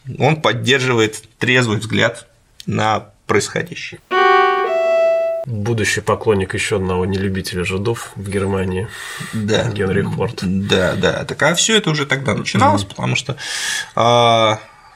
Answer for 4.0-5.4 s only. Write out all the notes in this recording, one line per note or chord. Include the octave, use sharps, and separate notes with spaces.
F#4 G4
E5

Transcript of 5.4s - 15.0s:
Будущий поклонник еще одного нелюбителя жидов в Германии. Да. Генри Форд. Да, да. Так а все это уже тогда начиналось, mm-hmm. потому что а,